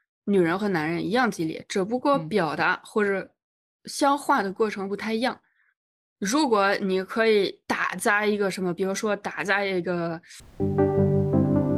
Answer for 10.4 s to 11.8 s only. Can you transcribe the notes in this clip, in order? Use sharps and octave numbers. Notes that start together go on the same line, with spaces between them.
G2 D3 G3 D4 G4
D4 G4
G2 D3 G3
G2 D3 G3 C4 E4
D4
D4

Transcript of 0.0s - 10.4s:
女人和男人一样激烈，只不过表达或者消化的过程不太一样。如果你可以打砸一个什么，比如说打砸一个